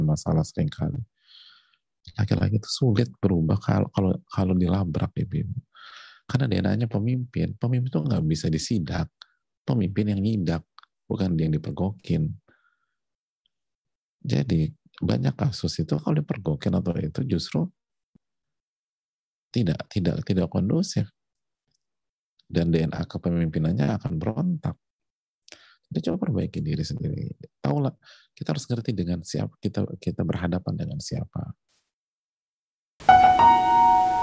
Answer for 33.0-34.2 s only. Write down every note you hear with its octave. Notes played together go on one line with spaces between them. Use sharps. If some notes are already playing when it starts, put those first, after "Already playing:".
F#5
F#5
A#5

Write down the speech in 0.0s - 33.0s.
masalah sering kali laki-laki itu sulit berubah kalau kalau kalau dilabrak ibu karena DNA-nya pemimpin pemimpin itu nggak bisa disidak. Pemimpin yang nyidak bukan dia yang dipergokin. Jadi banyak kasus itu kalau dipergokin atau itu justru tidak tidak tidak kondusif. Dan DNA kepemimpinannya akan berontak. Jadi coba perbaiki diri sendiri. Tahulah kita harus ngerti dengan siapa kita kita berhadapan dengan siapa.